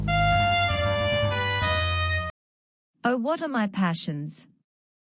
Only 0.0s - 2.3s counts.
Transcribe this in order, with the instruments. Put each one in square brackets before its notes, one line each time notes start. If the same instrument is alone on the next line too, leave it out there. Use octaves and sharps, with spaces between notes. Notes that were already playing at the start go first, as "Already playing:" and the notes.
Already playing: [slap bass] G#1 G#2
[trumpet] F5
[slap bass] F2
G2
[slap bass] F2 [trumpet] D5
[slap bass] G2
G2
G#2
G2
[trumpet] B4
[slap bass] F2 [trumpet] D#5